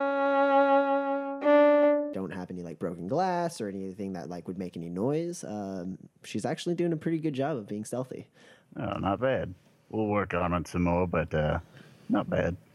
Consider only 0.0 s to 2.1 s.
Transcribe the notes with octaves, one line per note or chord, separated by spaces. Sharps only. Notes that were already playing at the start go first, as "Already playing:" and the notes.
Already playing: C#4
D4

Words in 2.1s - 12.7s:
don't have any like broken glass or anything that like would make any noise. Um, she's actually doing a pretty good job of being stealthy. Oh, not bad. We'll work on it some more, but uh, not bad.